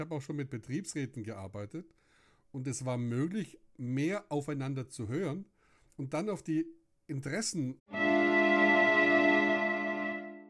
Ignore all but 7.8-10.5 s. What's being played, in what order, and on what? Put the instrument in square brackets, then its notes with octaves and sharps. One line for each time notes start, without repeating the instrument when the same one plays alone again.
[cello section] G#3 D4 F4 E5